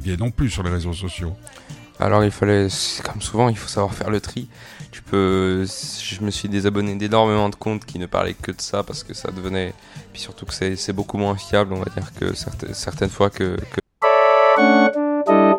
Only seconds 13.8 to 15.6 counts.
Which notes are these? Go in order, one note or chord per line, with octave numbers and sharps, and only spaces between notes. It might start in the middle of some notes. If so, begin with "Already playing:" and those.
A4 C#5 D5 E5 B5
A3 C#4 D4 F#5 C#6
D4
G3 D4 E4 A4 D#5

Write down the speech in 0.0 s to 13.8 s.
gay non plus sur les réseaux sociaux. Alors il fallait, comme souvent, il faut savoir faire le tri. Tu peux, je me suis désabonné d'énormément de comptes qui ne parlaient que de ça parce que ça devenait, puis surtout que c'est c'est beaucoup moins fiable, on va dire que certaines, certaines fois que, que